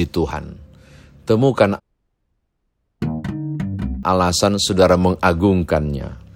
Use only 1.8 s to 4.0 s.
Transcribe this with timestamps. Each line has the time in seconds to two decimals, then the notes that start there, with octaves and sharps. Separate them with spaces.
3.02 D#2
3.24 D3 D#4
3.60 G2
3.79 C2 B3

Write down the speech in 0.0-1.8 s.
Tuhan. Temukan